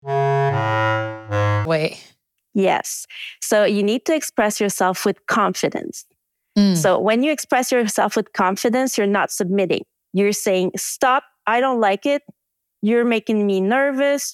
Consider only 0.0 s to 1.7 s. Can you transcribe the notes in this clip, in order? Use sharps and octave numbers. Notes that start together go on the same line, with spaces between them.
C#3
A2
G#2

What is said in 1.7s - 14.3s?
way. Yes. So you need to express yourself with confidence. Mm. So when you express yourself with confidence, you're not submitting. You're saying, stop. I don't like it. You're making me nervous.